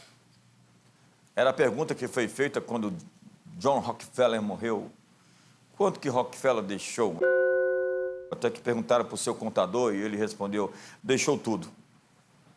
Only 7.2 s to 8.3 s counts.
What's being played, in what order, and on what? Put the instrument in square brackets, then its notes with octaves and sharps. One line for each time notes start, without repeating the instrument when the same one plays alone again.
[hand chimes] F#4 C5 F#6